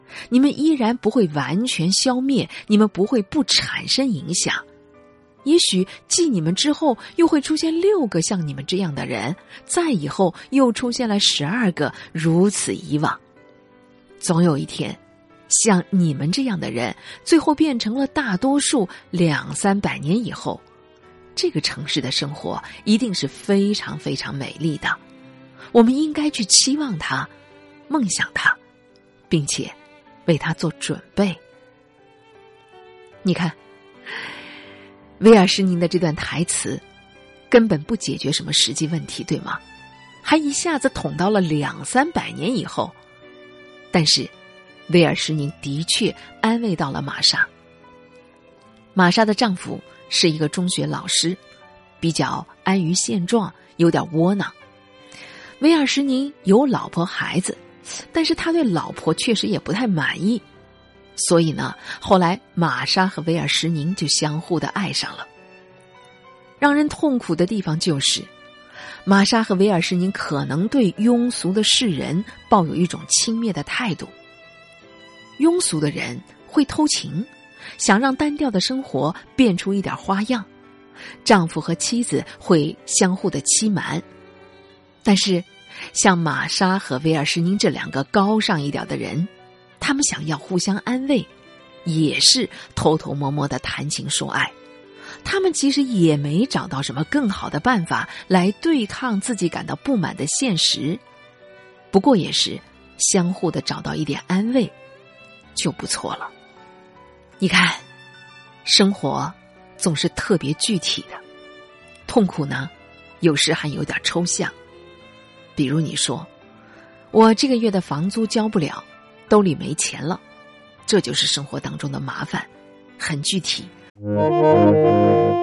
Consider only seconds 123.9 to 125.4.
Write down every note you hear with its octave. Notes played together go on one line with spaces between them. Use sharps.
G#2
D#3 D#4
D#3 F4
D#4
G#2 F4
D#4
D#3
G#2 F4
D#3
G#2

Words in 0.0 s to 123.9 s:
你们依然不会完全消灭，你们不会不产生影响。也许继你们之后又会出现六个像你们这样的人，再以后又出现了十二个，如此以往。总有一天，像你们这样的人最后变成了大多数。两三百年以后，这个城市的生活一定是非常非常美丽的。我们应该去期望它，梦想它，并且为他做准备。你看，威尔士宁的这段台词根本不解决什么实际问题，对吗？还一下子捅到了两三百年以后。但是，威尔士宁的确安慰到了玛莎。玛莎的丈夫是一个中学老师，比较安于现状，有点窝囊。威尔士宁有老婆孩子，但是他对老婆确实也不太满意。所以呢，后来玛莎和威尔什宁就相互的爱上了。让人痛苦的地方就是，玛莎和威尔什宁可能对庸俗的世人抱有一种轻蔑的态度。庸俗的人会偷情，想让单调的生活变出一点花样；丈夫和妻子会相互的欺瞒。但是，像玛莎和威尔士宁这两个高尚一点的人，他们想要互相安慰，也是偷偷摸摸的谈情说爱。他们其实也没找到什么更好的办法来对抗自己感到不满的现实，不过也是相互的找到一点安慰，就不错了。你看，生活总是特别具体的，痛苦呢，有时还有点抽象。比如你说，我这个月的房租交不了，兜里没钱了，这就是生活当中的麻烦，很具体。